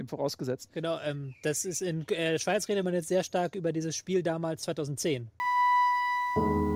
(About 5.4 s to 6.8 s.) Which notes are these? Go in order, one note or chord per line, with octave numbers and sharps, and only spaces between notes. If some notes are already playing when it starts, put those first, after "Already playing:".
Already playing: B5
E2 D#3 G#3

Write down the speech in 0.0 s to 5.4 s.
eben vorausgesetzt. Genau, ähm, das ist in äh, Schweiz redet man jetzt sehr stark über dieses Spiel damals 2010.